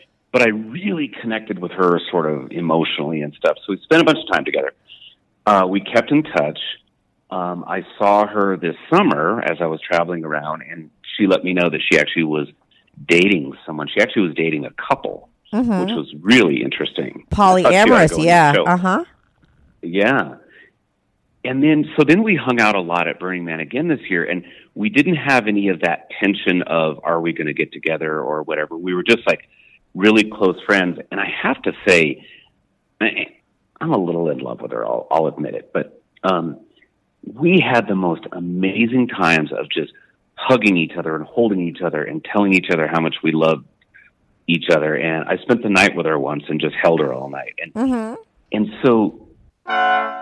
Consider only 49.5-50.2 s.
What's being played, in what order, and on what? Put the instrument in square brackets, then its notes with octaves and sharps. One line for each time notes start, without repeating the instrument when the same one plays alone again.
[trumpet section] A3 C#4 F4 F#5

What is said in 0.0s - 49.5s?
but I really connected with her sort of emotionally and stuff. So we spent a bunch of time together. Uh, we kept in touch. Um, I saw her this summer as I was traveling around, and she let me know that she actually was dating someone. She actually was dating a couple, which was really interesting. I thought she ought to Polyamorous. go on the Yeah. Uh huh. Yeah. And then, so then we hung out a lot at Burning Man again this year, and we didn't have any of that tension of, are we going to get together or whatever. We were just like really close friends. And I have to say, I'm a little in love with her, I'll, I'll admit it. But um, we had the most amazing times of just hugging each other and holding each other and telling each other how much we loved each other. And I spent the night with her once and just held her all night. And mm-hmm. and so